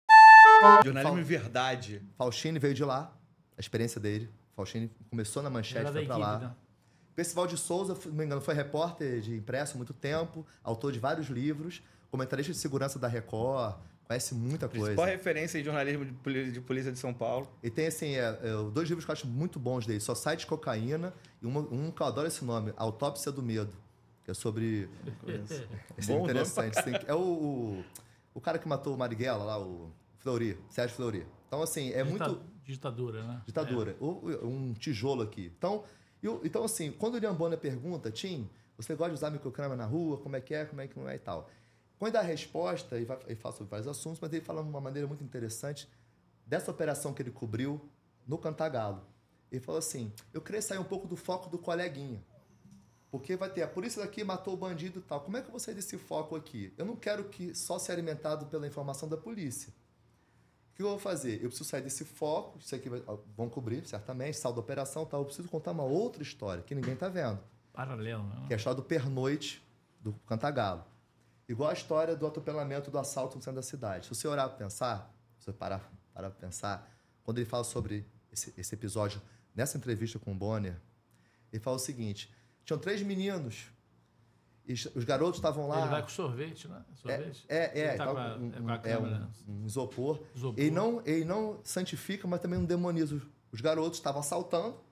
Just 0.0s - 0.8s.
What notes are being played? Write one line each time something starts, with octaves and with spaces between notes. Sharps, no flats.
A5
A4
G#3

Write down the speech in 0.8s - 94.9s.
Jornalismo Fal... em verdade. Faustini veio de lá, a experiência dele. Faustini começou na Manchete, foi para lá. Né? Percival de Souza, se não me engano, foi repórter de impresso há muito tempo, autor de vários livros, comentarista de segurança da Record, conhece muita coisa. Qual referência em jornalismo de polícia de São Paulo? E tem, assim, é, é, dois livros que eu acho muito bons dele, Só Site de Cocaína, e um, um que eu adoro esse nome, Autópsia do Medo, que é sobre... esse é interessante. Assim, é o, o, o, cara que matou o Marighella lá, o Fleury, Sérgio Fleury. Então, assim, é Dita muito... Ditadura, né? Ditadura. É. Um tijolo aqui. Então... Eu, então, assim, quando o Iriam Bonner pergunta, Tim, você gosta de usar microcâmera na rua? Como é que é? Como é que não é e tal? Quando dá a resposta, ele, vai, ele fala sobre vários assuntos, mas ele fala de uma maneira muito interessante dessa operação que ele cobriu no Cantagalo. Ele falou assim: eu queria sair um pouco do foco do coleguinha. Porque vai ter a polícia daqui matou o bandido e tal. Como é que eu vou sair desse foco aqui? Eu não quero que só ser alimentado pela informação da polícia. O que eu vou fazer? Eu preciso sair desse foco, isso aqui vai, vão cobrir, certamente, saldo da operação tal. Eu preciso contar uma outra história que ninguém está vendo. Paralelo, né? Que é a história do pernoite do Cantagalo. Igual a história do atropelamento do assalto no centro da cidade. Se você orar para pensar, se você parar para pensar, quando ele fala sobre esse, esse episódio nessa entrevista com o Bonner, ele fala o seguinte: tinham três meninos os garotos estavam lá. Ele vai com sorvete, né? Sorvete. É, é, é, tá com, a, um, é com a câmera, é um, um isopor. isopor. Ele, não, ele não santifica, mas também não demoniza. Os garotos estavam assaltando,